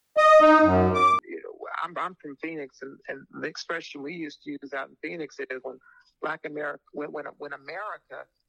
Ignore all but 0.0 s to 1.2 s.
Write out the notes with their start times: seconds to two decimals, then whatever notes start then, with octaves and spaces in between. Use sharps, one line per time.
0.17 D#5
0.42 D#4
0.63 F#2
0.94 D6